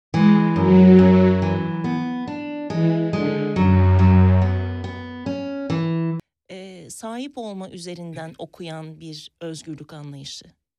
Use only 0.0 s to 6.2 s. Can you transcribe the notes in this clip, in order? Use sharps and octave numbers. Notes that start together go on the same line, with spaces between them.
E3 G#3
F#2 F#3
F#2
E3
B3
D4
E3 G#3
D3 G#3
F#2 F#3
F#3
B3
B3
C#4
E3